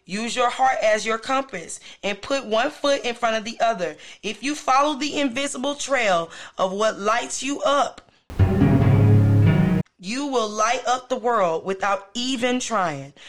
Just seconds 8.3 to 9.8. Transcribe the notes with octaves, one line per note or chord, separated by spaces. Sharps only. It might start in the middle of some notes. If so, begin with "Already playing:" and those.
F#2 G3
C3 D#3 A#3 C#4
G#2 C#3 F3 G#3
D#3 F#3 G#3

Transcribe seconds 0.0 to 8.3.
Use your heart as your compass and put one foot in front of the other. If you follow the invisible trail of what lights you up,